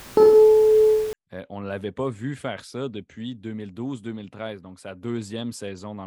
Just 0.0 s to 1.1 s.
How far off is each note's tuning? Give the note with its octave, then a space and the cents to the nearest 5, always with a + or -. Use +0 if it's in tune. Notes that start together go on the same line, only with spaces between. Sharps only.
A4 -30